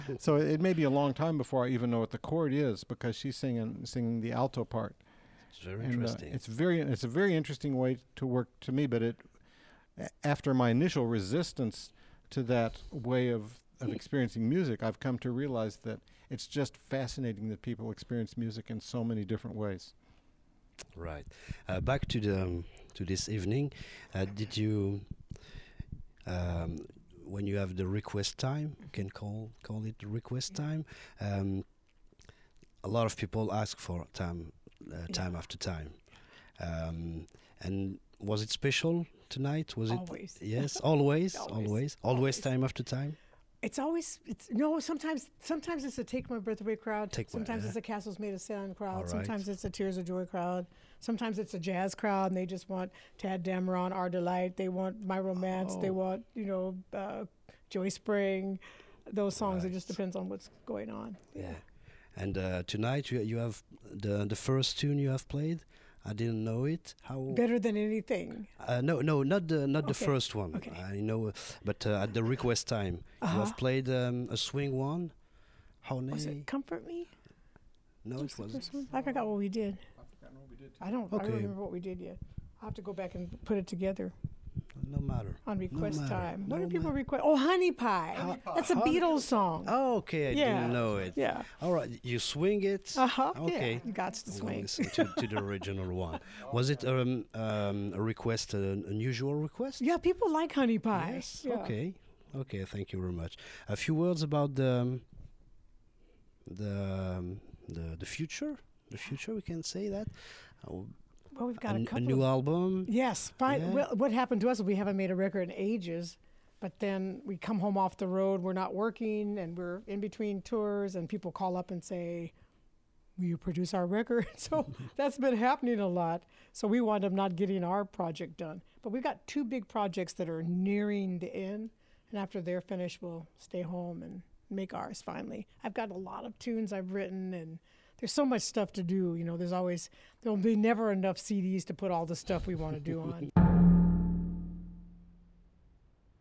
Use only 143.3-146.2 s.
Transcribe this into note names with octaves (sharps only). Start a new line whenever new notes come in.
D#1 F3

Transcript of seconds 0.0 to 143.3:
so it may be a long time before I even know what the chord is because she's singing singing the alto part. It's very And, uh, interesting. it's very it's a very interesting way to work to me, but it after my initial resistance to that way of of experiencing music, I've come to realize that it's just fascinating that people experience music in so many different ways. Right. Uh, back to the um, to this evening. Uh, did you, um, when you have the request time, you can call call it the request time. Um, a lot of people ask for time, uh, time after time. Um, and was it special tonight? Was it Yes, always, Always. always, always, Always. time after time. It's always it's no. Sometimes sometimes it's a take my breath away crowd. Take sometimes uh, it's a castles made of sand crowd. Right. Sometimes it's a tears of joy crowd. Sometimes it's a jazz crowd, and they just want Tad Dameron, Our Delight. They want My Romance. They Oh. want you know uh, Joy Spring. Those songs. It just depends on what's going on. Yeah. And uh, tonight you you have the the first tune you have played. I didn't know it. How Better than anything. Uh, no, no, not the not the first one. okay. I know, uh, but uh, at the request time, you Uh-huh. have played um, a swing one. Honey, Was it Comfort Me? no, Was it the was. first one? I forgot what we did. I don't. Okay. I don't remember what we did yet. I'll have to go back and put it together No matter. on request matter. time. What No do people request? Oh, Honey Pie. That's a Beatles song. Oh, okay, I Yeah, didn't know it. yeah. All right, you swing it. Uh huh. Okay. Yeah, you got to swing. to, to the original one. Was it um, um, a request, an unusual request? Yeah, people like Honey Pie. Yes. Yeah. Okay. Okay. Thank you very much. A few words about the um, the um, the the future. The future. We can say that. Uh, Well, we've got a, a, couple. A new of- album. Yes. Fine. Yeah. Well, what happened to us is we haven't made a record in ages, but then we come home off the road. We're not working, and we're in between tours, and people call up and say, "Will you produce our record?" so that's been happening a lot. So we wound up not getting our project done, but we've got two big projects that are nearing the end, and after they're finished, we'll stay home and make ours finally. I've got a lot of tunes I've written and there's so much stuff to do. You know, there's always there'll be never enough CDs to put all the stuff we want to do on.